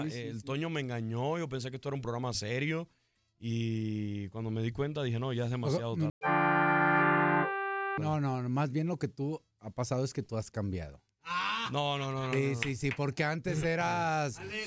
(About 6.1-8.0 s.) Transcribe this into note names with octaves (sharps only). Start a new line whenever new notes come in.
D3 F3 D4 F4 G5
G4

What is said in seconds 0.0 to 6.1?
Sí, sí, el sí. Toño me engañó, yo pensé que esto era un programa serio. Y cuando me di cuenta dije, no, ya es demasiado tarde.